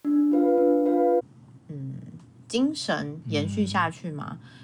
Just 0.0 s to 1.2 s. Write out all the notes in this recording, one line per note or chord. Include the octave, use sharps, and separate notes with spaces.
D4
F4 B4 F5
D4
F4 B4 F5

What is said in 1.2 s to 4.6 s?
嗯精神延续下去嘛。嗯、